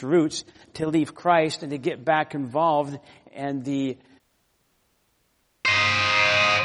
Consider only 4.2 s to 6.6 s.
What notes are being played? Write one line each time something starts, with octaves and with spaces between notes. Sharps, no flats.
C5 D#5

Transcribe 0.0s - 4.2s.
roots to leave Christ and to get back involved in the